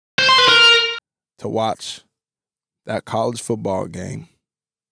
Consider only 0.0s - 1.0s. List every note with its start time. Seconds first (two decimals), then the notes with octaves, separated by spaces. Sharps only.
0.19 C5
0.29 C6
0.38 B4
0.48 A#4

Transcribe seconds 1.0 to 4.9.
to watch that college football game